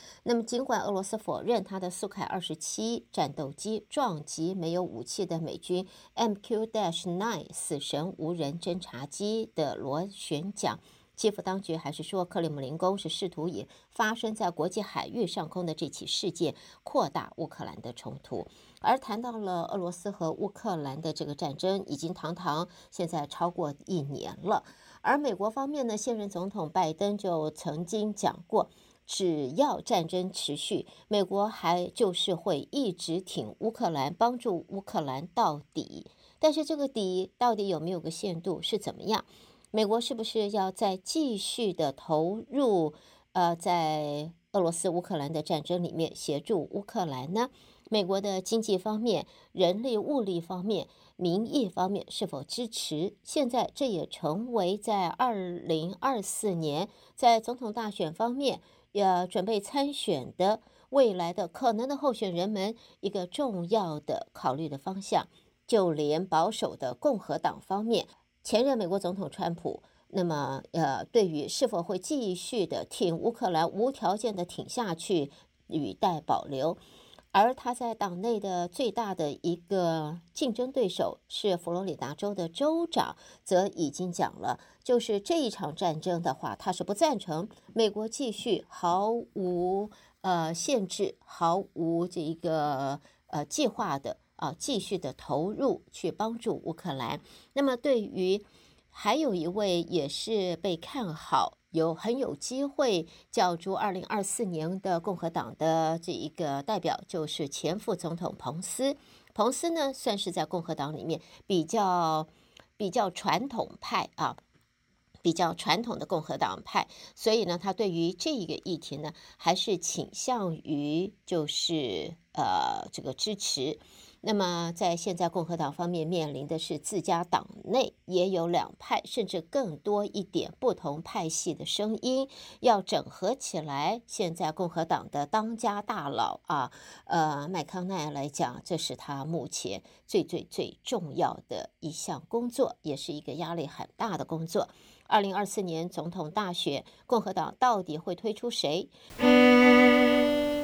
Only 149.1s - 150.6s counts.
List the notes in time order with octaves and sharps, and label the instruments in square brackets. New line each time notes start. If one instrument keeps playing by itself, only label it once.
[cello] B3 [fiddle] D4
[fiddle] D4